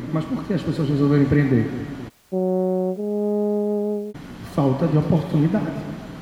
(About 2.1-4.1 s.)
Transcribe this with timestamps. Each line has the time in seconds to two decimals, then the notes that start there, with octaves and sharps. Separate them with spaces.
2.33 F#3
2.98 G#3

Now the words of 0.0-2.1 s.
Mas por que as pessoas resolveram empreender?